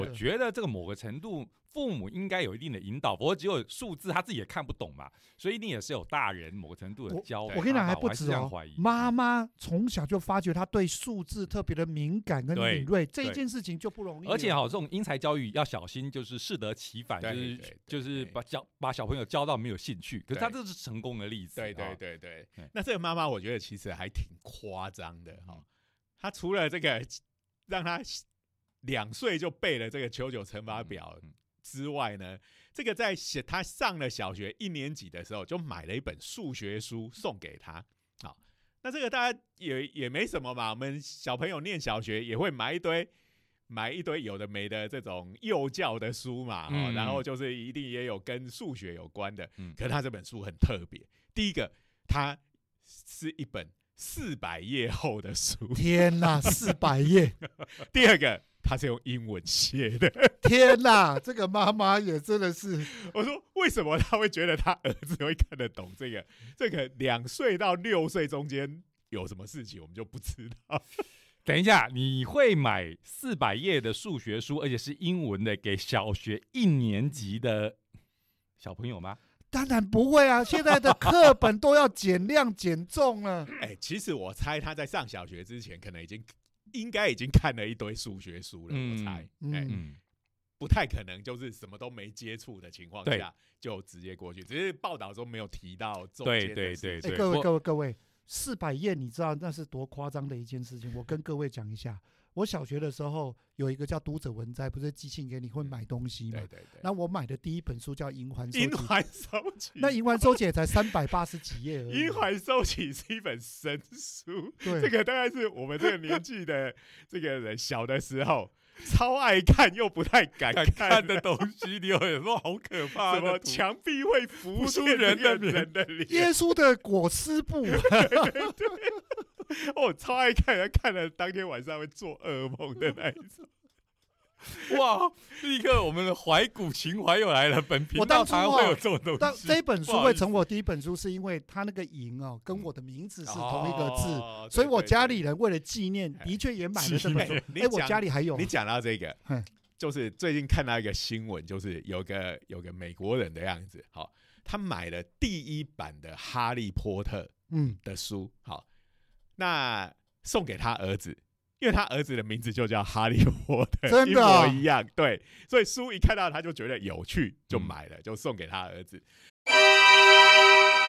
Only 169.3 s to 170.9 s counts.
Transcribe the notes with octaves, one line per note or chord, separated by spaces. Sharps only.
G4 D#5 B5 E6 G6 D7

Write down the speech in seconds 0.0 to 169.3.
我觉得这个某个程度，父母应该有一定的引导，不过只有数字他自己也看不懂嘛，所以一定也是有大人某个程度的教。我跟你讲还不止哦妈妈从小就发觉他对数字特别的敏感跟敏锐，这一件事情就不容易。而且哈、这种因材教育要小心，就是适得其反，就是就是把教把小朋友教到没有兴趣。可是他对这是成功的例子，对对啊，对对。对，那这个妈妈我觉得其实还挺夸张的哈、嗯她除了这个让他两岁就背了这个九九乘法表嗯之外呢，这个在写他上了小学一年级的时候就买了一本数学书送给他。好，那这个大家也也没什么嘛，我们小朋友念小学也会买一堆。买一堆有的没的这种幼教的书嘛，然后就是一定也有跟数学有关的。嗯可是他这本书很特别，第一个，它是一本四百页厚的书；天哪， 四百页，第二个，他是用英文写的。天哪，这个妈妈也真的是，我说，为什么他会觉得他儿子会看得懂这个？这个两岁到六岁中间有什么事情，我们就不知道。等一下，你会买四百页的数学书，而且是英文的，给小学一年级的小朋友吗？当然不会啊！现在的课本都要减量减重了。哎、其实我猜他在上小学之前，可能已经应该已经看了一堆数学书了。嗯我猜，嗯哎、嗯，不太可能就是什么都没接触的情况下就直接过去，只是报道中没有提到中对间对对对，哎，各位各位各位，四百页你知道那是多夸张的一件事情？我跟各位讲一下，我小学的时候有一个叫读者文摘，不是寄信给你会买东西吗对？对对，那我买的第一本书叫《银环收集。银》，环收起，那《银环收集》也才三百八十几页而已。银环收起是一本神书，对。这个大概是我们这个年纪的这个人小的时候超爱看又不太敢敢看看的东西，你有时候好可怕什么的墙壁会浮浮出现人的那个人的脸，耶稣的裹尸布，哦，超爱看，人看了当天晚上会做噩梦的那一种。哇！立刻我们的怀古情怀又来了。本频道我当初会有这种东但西。这一本书会成我第一本书，是因为它那个“银”哦，跟我的名字是同一个字，哦所以我家里人为了纪念，哎的确也买了这本书。哎，我家里还有你讲到这个嘿，就是最近看到一个新闻，就是有个有个美国人的样子，好，他买了第一版的《哈利波特嗯》，的书，好，那送给他儿子。因为他儿子的名字就叫哈利波特， 真的啊？一模一样，对，所以书一看到他就觉得有趣，就买了，就送给他儿子。